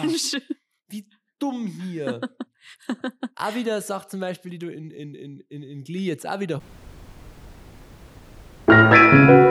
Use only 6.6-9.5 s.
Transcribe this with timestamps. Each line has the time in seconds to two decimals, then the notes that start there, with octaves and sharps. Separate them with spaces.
8.68 A2 F6 A#6
8.91 E6 G#6 A6 B6 D7 D#7
9.12 C#3
9.27 F#4 B4 F#5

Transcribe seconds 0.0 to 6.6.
Mensch. Wie dumm hier. auch wieder sagt zum Beispiel, die du in, in, in, in Glee jetzt auch wieder